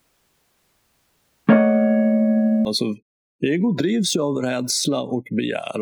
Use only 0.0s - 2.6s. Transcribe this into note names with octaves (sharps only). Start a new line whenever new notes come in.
A3 A#3 C#5 D#5 F#5